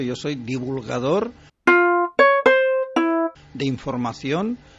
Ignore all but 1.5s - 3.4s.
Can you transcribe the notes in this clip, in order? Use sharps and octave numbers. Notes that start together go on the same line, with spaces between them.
F4
C#5
C5
E4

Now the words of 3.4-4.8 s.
de información